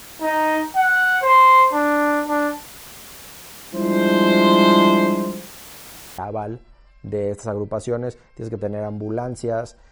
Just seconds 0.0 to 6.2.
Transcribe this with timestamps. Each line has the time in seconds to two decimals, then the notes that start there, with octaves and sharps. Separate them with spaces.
0.21 D#4
0.76 F#5
1.22 C5
1.73 D4
2.27 D4
3.74 F3 G3 G#3 D4 E4 C5